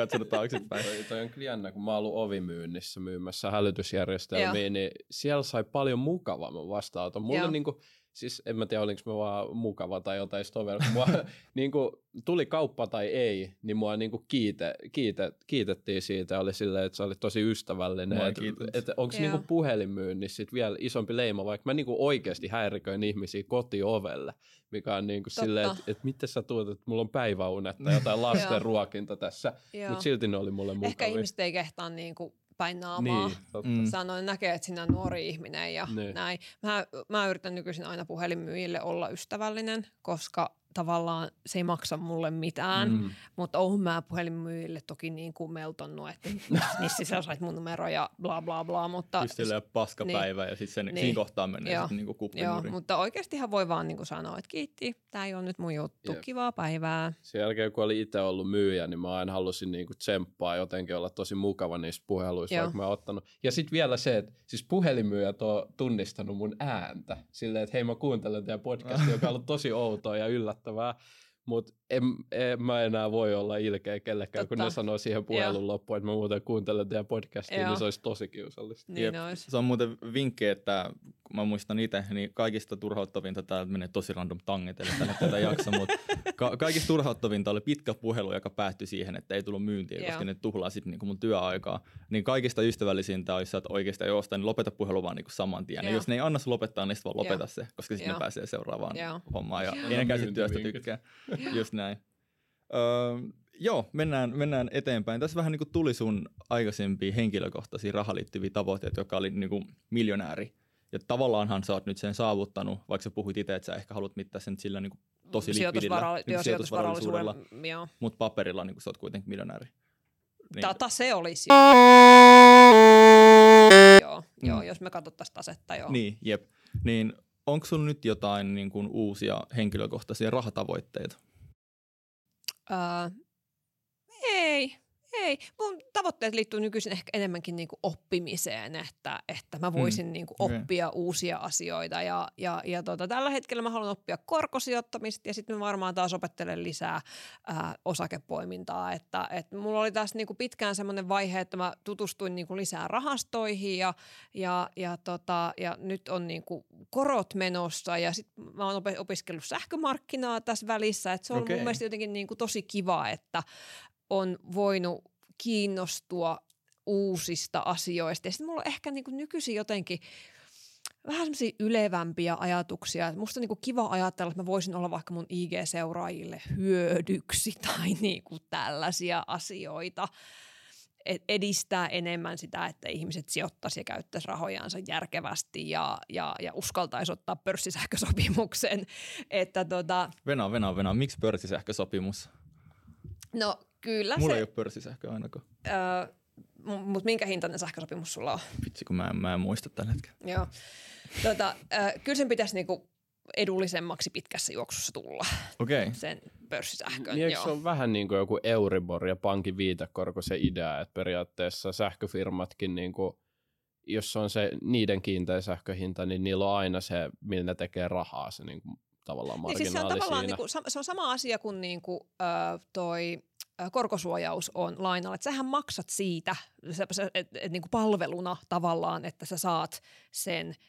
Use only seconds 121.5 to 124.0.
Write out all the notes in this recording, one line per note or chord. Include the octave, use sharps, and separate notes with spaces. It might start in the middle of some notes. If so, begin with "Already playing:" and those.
Already playing: C#4
B3
A3
G3